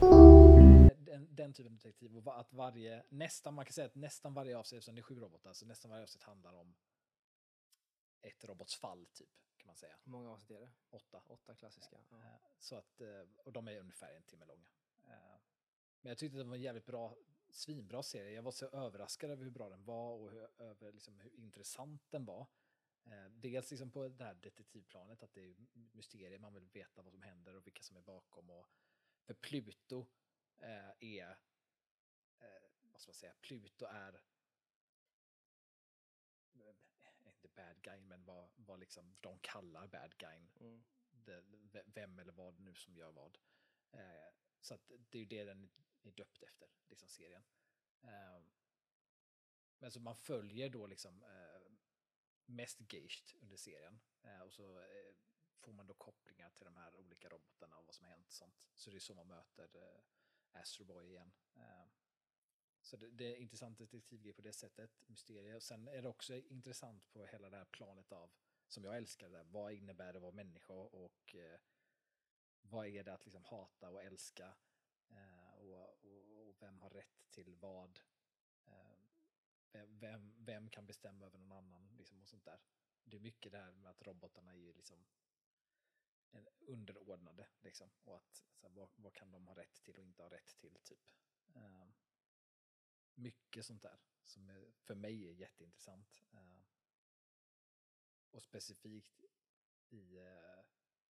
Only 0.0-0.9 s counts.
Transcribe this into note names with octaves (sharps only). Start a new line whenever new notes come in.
F#4
D2 E4 G4
C3 G3